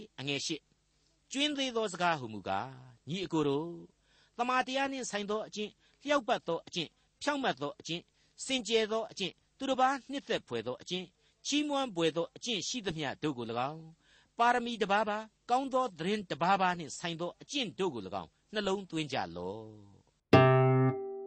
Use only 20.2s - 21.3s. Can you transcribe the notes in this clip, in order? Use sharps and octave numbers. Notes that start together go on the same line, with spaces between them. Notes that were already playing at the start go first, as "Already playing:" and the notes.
C3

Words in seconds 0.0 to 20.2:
အငယ်၈ကျွင်းသေးသောစကားဟုမူကားညီအကိုတို့တမာတရားနှင့်ဆိုင်သောအကျင့်လျှောက်ပတ်သောအကျင့်ဖြောင့်မတ်သောအကျင့်စင်ကြယ်သောအကျင့်သူတစ်ပါးနှစ်သက်ဖွယ်သောအကျင့်ချီးမွမ်းပွေသောအကျင့်ရှိသမျှတို့ကို၎င်းပါရမီတစ်ပါးပါကောင်းသောသတင်းတစ်ပါးပါနှင့်ဆိုင်သောအကျင့်တို့ကို၎င်းနှလုံးသွင်းကြလော့